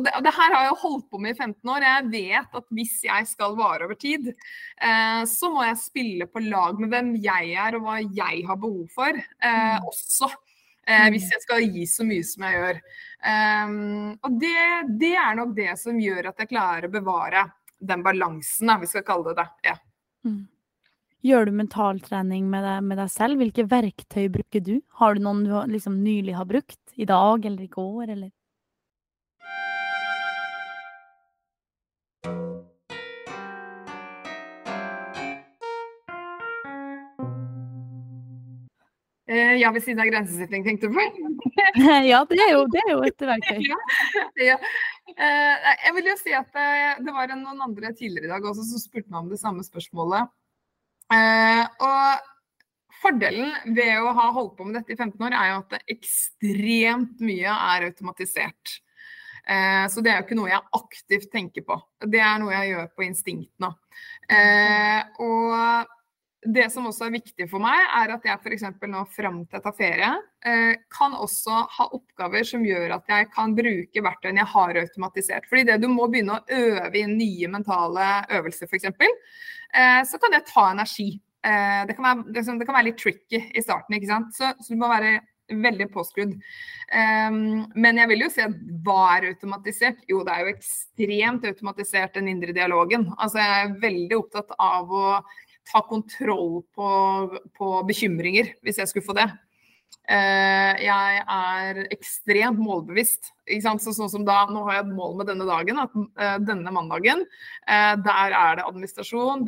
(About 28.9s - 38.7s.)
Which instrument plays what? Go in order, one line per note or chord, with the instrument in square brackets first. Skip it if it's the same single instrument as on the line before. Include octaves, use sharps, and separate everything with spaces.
[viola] F5 G5
[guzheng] F2 [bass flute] B4
[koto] A#4 B4
G3 C4 F#4
F#3 D4
D#4 E5
F#3 G3 C4 D4 E4 F4
C#3 F#4 G5 G#5
[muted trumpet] A#4
[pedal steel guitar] F4
A#4
C#4
[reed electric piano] B2 C4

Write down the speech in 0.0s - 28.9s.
Og det, og det, her har jeg holdt på med i 15 år. Jeg vet at hvis jeg skal vare over tid, eh, så må jeg spille på lag med hvem jeg er og hva jeg har behov for eh, mm. også. Eh, hvis jeg skal gi så mye som jeg gjør. Um, og det, det, er nok det som gjør at jeg klarer å bevare den balansen, da, vi skal kalle det det. Ja. Mm. Gjør du mentaltrening med deg, med deg, selv? Hvilke verktøy bruker du? Har du noen du liksom nylig har brukt? I dag eller i går, eller?